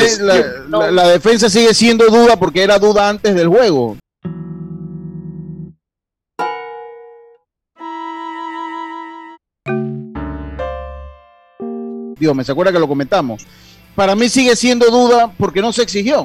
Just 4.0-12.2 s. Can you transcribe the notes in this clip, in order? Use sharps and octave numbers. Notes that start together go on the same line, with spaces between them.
D#2 E3 F#3
A#4 B4 F#5 G#5 B5
E4 A#5 B5
C#3 A3 F#4 E5
C#2 F#2 D3
C5 D5 F5
A#3 G4